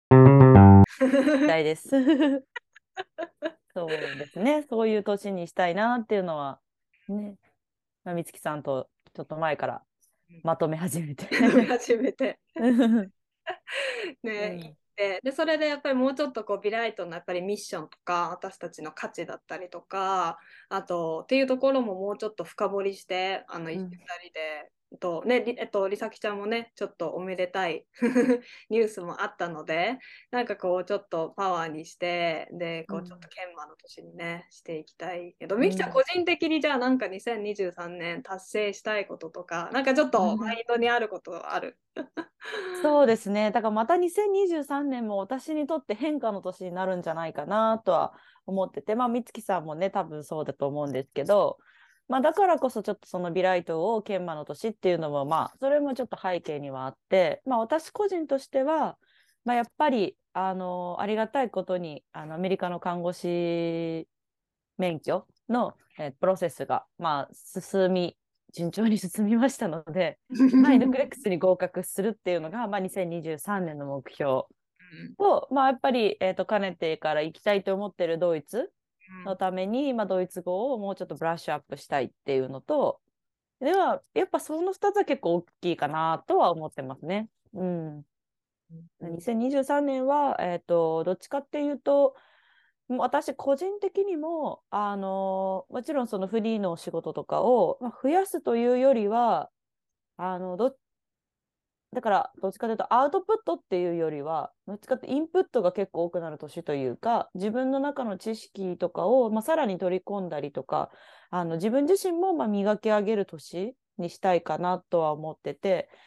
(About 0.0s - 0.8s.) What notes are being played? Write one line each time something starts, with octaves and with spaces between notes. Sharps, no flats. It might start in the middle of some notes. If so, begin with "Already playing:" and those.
C3
C#3
C3
G2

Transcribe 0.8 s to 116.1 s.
したいです。そうですね。そういう年にしたいなっていうのは、ね、まあ、美月さんとちょっと前からまとめ始めて。初めて。うん ね、行ってでそれでやっぱりもうちょっとこうビライトのやっぱりミッションとか私たちの価値だったりとかあとっていうところももうちょっと深掘りしてあのうん2人で。とねりえっと、りさきちゃんもね、ちょっとおめでたいニュースもあったので、なんかこう、ちょっとパワーにして、で、こううんちょっと研磨の年にね、していきたいけど、みきちゃんうん個人的にじゃあなんか2023年達成したいこととか、なんかちょっとマインドにあることある？そうですね。だからまた2023年も私にとって変化の年になるんじゃないかなとは 思ってて、まあ、美月さんもね、多分そうだと思うんですけど、まあ、だからこそちょっとそのビライトを研磨の年っていうのも、まあ、それもちょっと背景にはあって、まあ、私個人としては、まあ、やっぱり、あの、ありがたいことに、あの、アメリカの看護師免許の、えープロセスが、まあ、進み、順調に進みましたので、まあ、イノクレックスに合格するっていうのが、まあ、2023年の目標 と、まあ、やっぱり、えっ、と、かねてから行きたいと思ってるドイツのために、まあ、ドイツ語をもうちょっとブラッシュアップしたいっていうのと、では、やっぱその2つは結構大きいかなとは思ってますね。うん。2023年は、えっ、と、どっちかっていうと、私個人的にも、あのもちろんそのフリーのお仕事とかを、まあ、増やすというよりは、あの、ど、だから、どっちかというとアウトプットっていうよりは、どっちかってインプットが結構多くなる年というか、自分の中の知識とかを、まあ、さらに取り込んだりとか、あの、自分自身も、まあ、磨き上げる年にしたいかなとは思ってて、